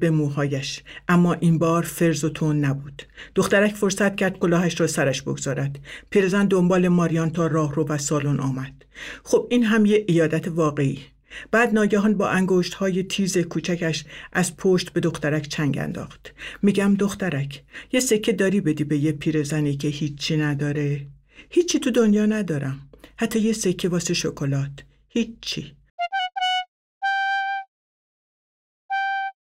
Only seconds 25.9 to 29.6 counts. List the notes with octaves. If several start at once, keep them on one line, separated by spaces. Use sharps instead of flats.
F5
G5
F#5
G5
F#5
G5
G5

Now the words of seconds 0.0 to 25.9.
به موهایش اما این بار فرز و تون نبود. دخترک فرصت کرد کلاهش را سرش بگذارد. پیرزن دنبال ماریان تا راه رو و سالن آمد. خب این هم یه ایادت واقعی. بعد ناگهان با انگشت های تیز کوچکش از پشت به دخترک چنگ انداخت. میگم دخترک یه سکه داری بدی به یه پیرزنی که هیچی نداره. هیچی تو دنیا ندارم. حتی یه سکه واسه شکلات. هیچی.